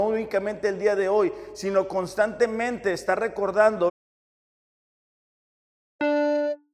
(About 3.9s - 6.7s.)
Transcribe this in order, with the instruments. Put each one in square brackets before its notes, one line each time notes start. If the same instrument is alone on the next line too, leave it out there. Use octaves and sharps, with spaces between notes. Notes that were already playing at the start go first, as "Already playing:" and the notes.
[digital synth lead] D4 [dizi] D5